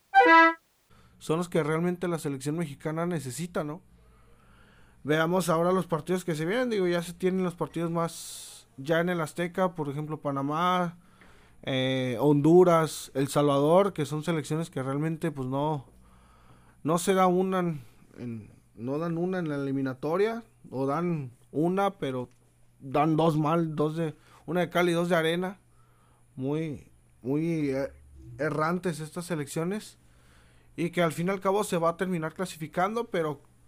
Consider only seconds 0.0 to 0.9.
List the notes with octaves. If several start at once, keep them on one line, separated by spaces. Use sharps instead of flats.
G5
B4
E4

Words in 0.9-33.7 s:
son los que realmente la selección mexicana necesita, ¿no? Veamos ahora los partidos que se vienen, digo, ya se tienen los partidos más ya en el Azteca, por ejemplo, Panamá, eh, Honduras, El Salvador, que son selecciones que realmente pues no, no se una no dan una en la eliminatoria o dan una pero dan dos mal dos de una de cal y dos de arena. Muy muy eh, errantes estas elecciones y que al fin y al cabo se va a terminar clasificando pero